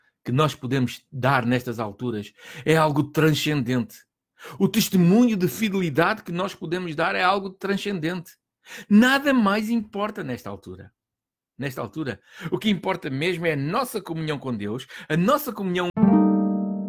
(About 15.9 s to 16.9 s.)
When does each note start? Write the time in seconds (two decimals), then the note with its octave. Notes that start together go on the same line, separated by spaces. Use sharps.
15.97 A3
16.02 G3
16.07 A#3
16.13 D#4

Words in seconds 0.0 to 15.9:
que nós podemos dar nestas alturas é algo transcendente. O testemunho de fidelidade que nós podemos dar é algo transcendente. Nada mais importa nesta altura. Nesta altura, o que importa mesmo é a nossa comunhão com Deus, a nossa comunhão